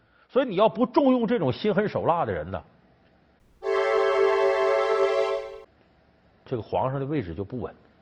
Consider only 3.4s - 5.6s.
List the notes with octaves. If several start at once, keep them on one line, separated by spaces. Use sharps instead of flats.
G4 A4 C#5 E5 C6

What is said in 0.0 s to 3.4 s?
所以你要不重用这种心狠手辣的人呢，